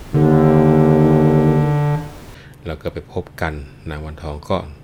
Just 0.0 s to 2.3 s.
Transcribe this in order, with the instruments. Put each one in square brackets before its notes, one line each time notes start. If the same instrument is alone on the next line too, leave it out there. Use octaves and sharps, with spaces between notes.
[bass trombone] D#2 [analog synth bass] D3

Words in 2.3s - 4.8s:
แล้วก็ไปพบกันนางวันทองก็